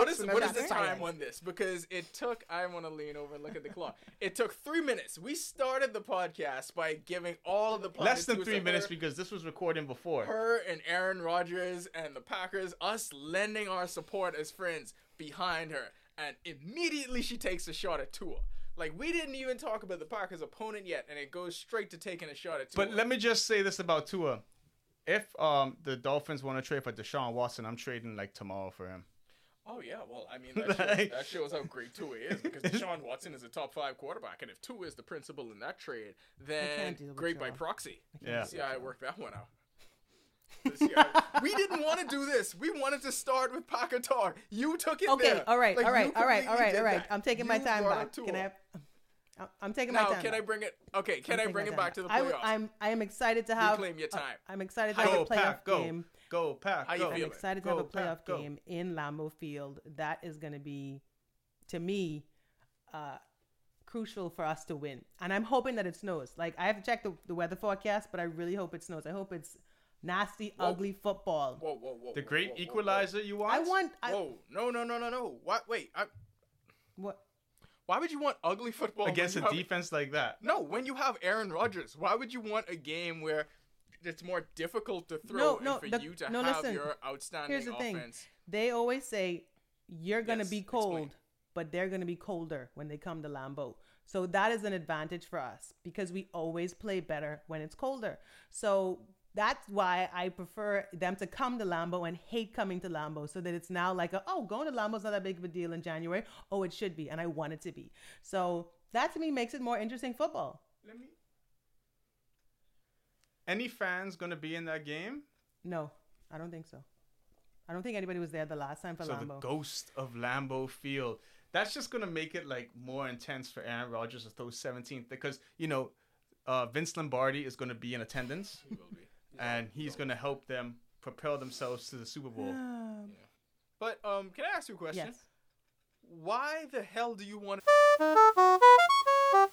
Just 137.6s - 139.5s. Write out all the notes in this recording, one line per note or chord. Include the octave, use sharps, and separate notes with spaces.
D5
D#4
A4
F#4
B4
F5
C#6
C#5
G4